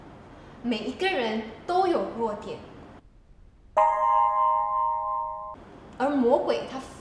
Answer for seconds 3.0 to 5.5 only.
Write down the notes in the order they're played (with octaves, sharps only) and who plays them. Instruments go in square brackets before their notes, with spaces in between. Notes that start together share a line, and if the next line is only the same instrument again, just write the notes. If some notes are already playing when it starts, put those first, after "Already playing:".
[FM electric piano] D#5 G#5 A#5 C6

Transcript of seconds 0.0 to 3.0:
每一个人都有弱点，